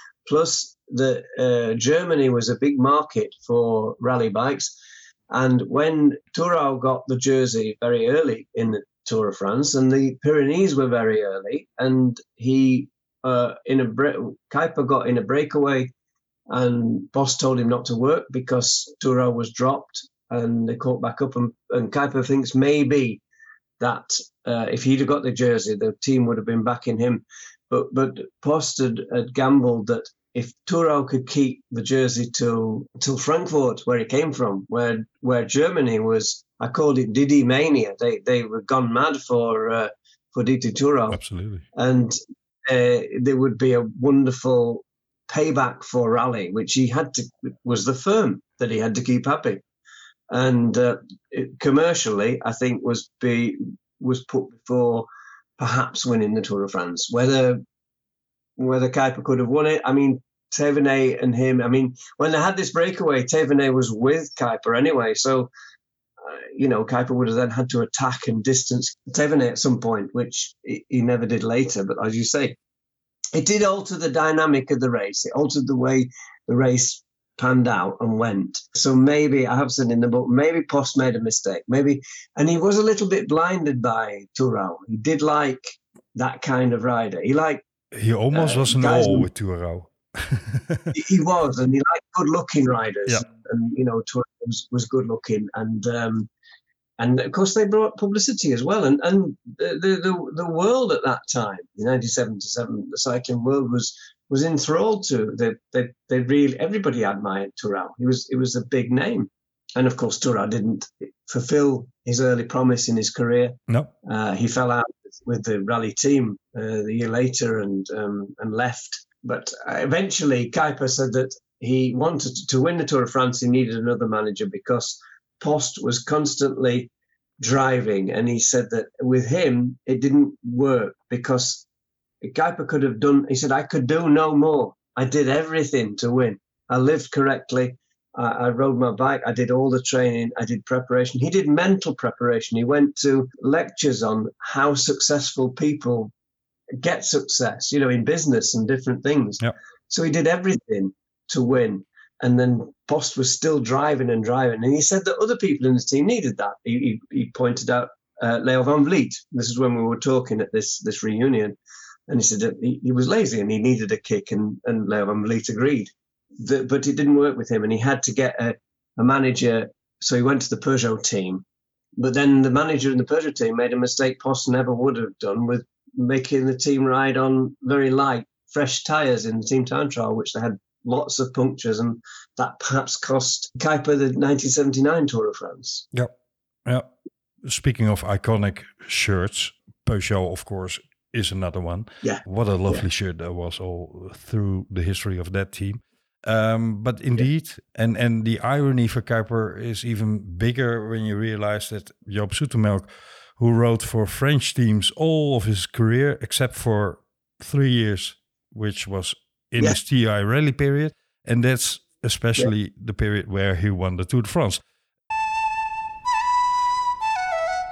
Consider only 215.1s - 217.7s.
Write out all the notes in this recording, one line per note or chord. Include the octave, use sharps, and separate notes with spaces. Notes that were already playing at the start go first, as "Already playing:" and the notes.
Already playing: A5
B5
A5
B5
A5
F#5
E5
F#5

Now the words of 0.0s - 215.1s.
Plus, the uh, Germany was a big market for Raleigh bikes, and when Thurau got the jersey very early in the Tour of France, and the Pyrenees were very early, and he uh, in a bre- Kuiper got in a breakaway and boss told him not to work because Thurau was dropped and they caught back up. And, and Kuiper thinks maybe that uh, if he'd have got the jersey, the team would have been backing him. But but Post had, had gambled that if Thurau could keep the jersey till till Frankfurt, where he came from, where where Germany was, I called it Didi mania. They they were gone mad for uh, for Didi Thurau, Absolutely. and uh, there would be a wonderful payback for Raleigh, which he had to was the firm that he had to keep happy, and uh, it, commercially, I think was be was put before perhaps winning the Tour of France. Whether whether Kuiper could have won it, I mean, Thévenet and him. I mean, when they had this breakaway, Thévenet was with Kuiper anyway, so. Uh, you know, Kuiper would have then had to attack and distance Thévenet at some point, which he, he never did later. But as you say, it did alter the dynamic of the race. It altered the way the race panned out and went. So maybe I have said in the book, maybe Post made a mistake. Maybe, and he was a little bit blinded by Thurau. He did like that kind of rider. He liked He almost Uh, was an all with Thurau. he was, and he liked good-looking riders. Yeah. And you know, Thurau was, was good-looking, and um, and of course they brought publicity as well. And and the the the, world at that time, in 1977, the cycling world was was enthralled to. They they they really everybody admired Thurau. He was it was a big name, and of course Thurau didn't fulfil his early promise in his career. No. Uh, he fell out with the Raleigh team uh, the year later and um, and left. But uh, eventually, Kuiper said that he wanted to win the Tour de France. He needed another manager because Post was constantly driving, and he said that with him it didn't work because Kuiper could have done. He said, "I could do no more. I did everything to win. I lived correctly." I rode my bike. I did all the training. I did preparation. He did mental preparation. He went to lectures on how successful people get success, you know, in business and different things. Yep. So he did everything to win. And then Post was still driving and driving. And he said that other people in his team needed that. He, he, he pointed out uh, Leo van Vliet. This is when we were talking at this, this reunion. And he said that he, he was lazy and he needed a kick. And, and Leo van Vliet agreed. The, but it didn't work with him. And he had to get a, a manager. So he went to the Peugeot team. But then the manager in the Peugeot team made a mistake Post never would have done with making the team ride on very light, fresh tyres in the team time trial, which they had lots of punctures, and that perhaps cost Kuiper the 1979 Tour de France. Yeah. Yeah. Speaking of iconic shirts, Peugeot, of course, is another one. Yeah. What a lovely Yeah. shirt that was all through the history of that team. Um, but indeed, and, and the irony for Kuiper is even bigger when you realize that Joop Zoetemelk, who rode for French teams all of his career, except for three years, which was in Yeah. his TI Raleigh period, and that's especially the period where he won the Tour de France.